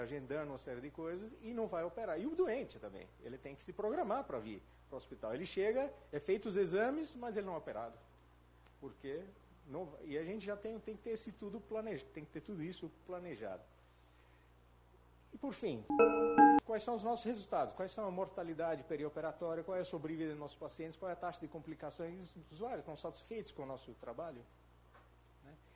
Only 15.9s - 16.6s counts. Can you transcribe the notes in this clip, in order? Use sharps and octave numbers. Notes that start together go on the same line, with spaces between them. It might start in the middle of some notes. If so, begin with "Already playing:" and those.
Already playing: D4
A#4
D4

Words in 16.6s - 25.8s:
quais são os nossos resultados? Quais são a mortalidade perioperatória? Qual é a sobrevida dos nossos pacientes? Qual é a taxa de complicações? Os usuários estão satisfeitos com o nosso trabalho? Né?